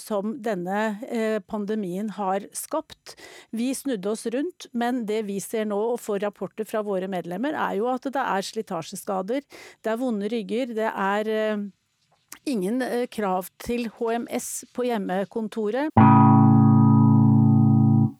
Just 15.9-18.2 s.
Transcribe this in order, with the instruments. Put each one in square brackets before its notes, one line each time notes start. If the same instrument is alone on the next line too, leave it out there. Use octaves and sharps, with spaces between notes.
[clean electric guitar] A2 C#3